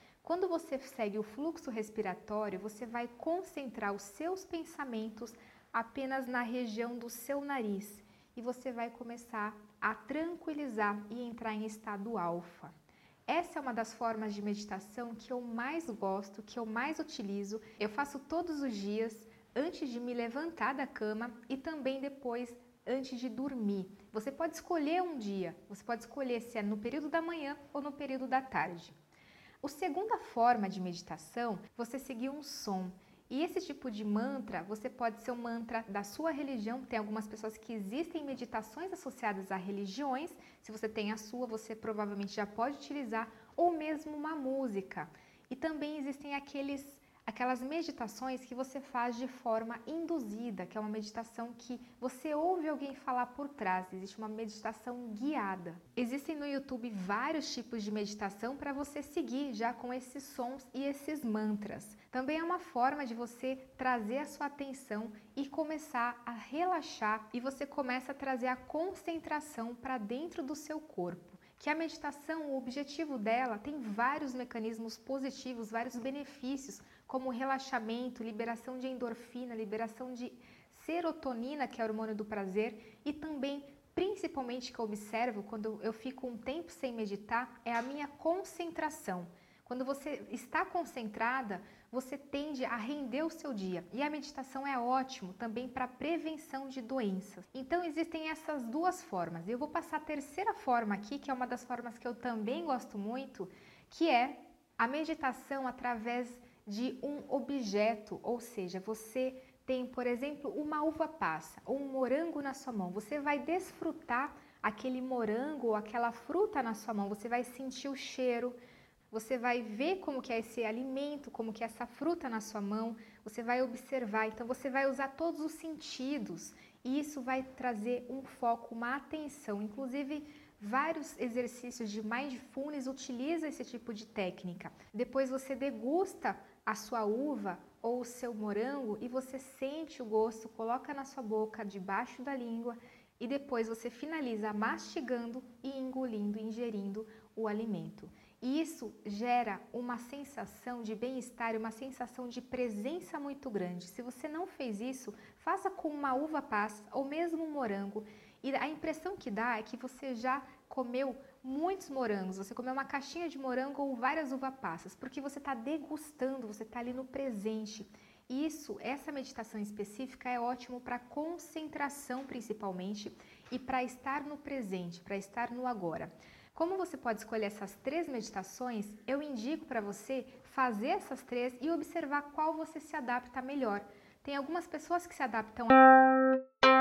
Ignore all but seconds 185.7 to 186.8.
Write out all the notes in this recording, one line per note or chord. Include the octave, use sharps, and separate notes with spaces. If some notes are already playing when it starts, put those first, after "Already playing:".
Already playing: C4
C4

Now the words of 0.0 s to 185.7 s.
Quando você segue o fluxo respiratório, você vai concentrar os seus pensamentos apenas na região do seu nariz e você vai começar a tranquilizar e entrar em estado alfa. Essa é uma das formas de meditação que eu mais gosto, que eu mais utilizo. Eu faço todos os dias antes de me levantar da cama e também depois antes de dormir. Você pode escolher um dia, você pode escolher se é no período da manhã ou no período da tarde. A segunda forma de meditação, você seguir um som. E esse tipo de mantra, você pode ser um mantra da sua religião. Tem algumas pessoas que existem meditações associadas a religiões. Se você tem a sua, você provavelmente já pode utilizar, ou mesmo uma música. E também existem aqueles aquelas meditações que você faz de forma induzida, que é uma meditação que você ouve alguém falar por trás, existe uma meditação guiada. Existem no YouTube vários tipos de meditação para você seguir já com esses sons e esses mantras. Também é uma forma de você trazer a sua atenção e começar a relaxar e você começa a trazer a concentração para dentro do seu corpo que a meditação, o objetivo dela tem vários mecanismos positivos, vários benefícios, como relaxamento, liberação de endorfina, liberação de serotonina, que é o hormônio do prazer, e também, principalmente que eu observo quando eu fico um tempo sem meditar, é a minha concentração. Quando você está concentrada, você tende a render o seu dia. E a meditação é ótimo também para prevenção de doenças. Então existem essas duas formas. Eu vou passar a terceira forma aqui, que é uma das formas que eu também gosto muito, que é a meditação através de um objeto, ou seja, você tem, por exemplo, uma uva passa ou um morango na sua mão. Você vai desfrutar aquele morango ou aquela fruta na sua mão, você vai sentir o cheiro, você vai ver como que é esse alimento, como que é essa fruta na sua mão, você vai observar, então você vai usar todos os sentidos. E isso vai trazer um foco, uma atenção, inclusive vários exercícios de mindfulness utilizam esse tipo de técnica. Depois você degusta a sua uva ou o seu morango e você sente o gosto, coloca na sua boca, debaixo da língua e depois você finaliza mastigando e engolindo, ingerindo o alimento. E isso gera uma sensação de bem-estar, uma sensação de presença muito grande. Se você não fez isso, faça com uma uva passa ou mesmo um morango. E a impressão que dá é que você já comeu muitos morangos, você comeu uma caixinha de morango ou várias uva passas, porque você está degustando, você está ali no presente. Isso, essa meditação específica é ótimo para concentração principalmente e para estar no presente, para estar no agora. Como você pode escolher essas três meditações, eu indico para você fazer essas três e observar qual você se adapta melhor. Tem algumas pessoas que se adaptam